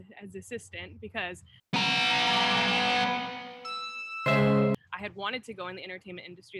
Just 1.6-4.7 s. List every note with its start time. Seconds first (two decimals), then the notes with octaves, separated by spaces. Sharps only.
1.74 B3 A#5
3.65 E6
4.26 C#3 G#3 C5 E5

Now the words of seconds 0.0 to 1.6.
as assistant because